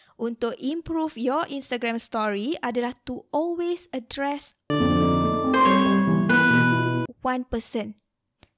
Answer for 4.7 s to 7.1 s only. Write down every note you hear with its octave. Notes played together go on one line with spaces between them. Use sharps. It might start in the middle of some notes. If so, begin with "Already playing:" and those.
Already playing: D3 D5
F2
D#4
A3
C4
C5
G3 C#5
G3
E3
B3 B4
B2
E4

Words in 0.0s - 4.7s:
untuk improve your Instagram story adalah to always address